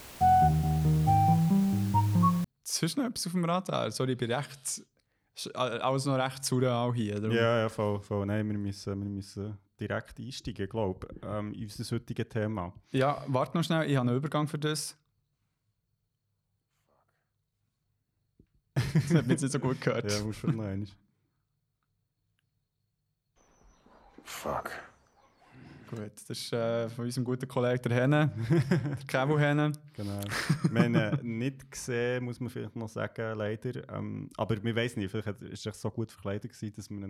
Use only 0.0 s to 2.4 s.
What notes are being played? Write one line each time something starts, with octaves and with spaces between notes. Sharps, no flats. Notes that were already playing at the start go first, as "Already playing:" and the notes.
F1 F#5
D#2
D#2
D#3
G#2 G5
E3
G3
G#2
G#2 A#5
F3
C#6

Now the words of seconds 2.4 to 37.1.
sonst noch etwas auf dem Radar? Sorry, ich bin recht... ist Alles noch recht surreal hier. darum- Ja, ja, voll, voll. Nein, wir müssen, wir müssen direkt einsteigen, glaube ich, ähm, in unser heutiges Thema. Ja, warte noch schnell, ich habe einen Übergang für das. Das hat mich jetzt nicht so gut gehört. Ja, musst du noch. Fuck. Gut, das ist äh, von unserem guten Kollegen der Henne, der Kevo Henne. Genau. wir haben ihn nicht gesehen, muss man vielleicht noch sagen, leider. Ähm, aber wir wissen nicht, vielleicht ist er so gut verkleidet gewesen, dass man ihn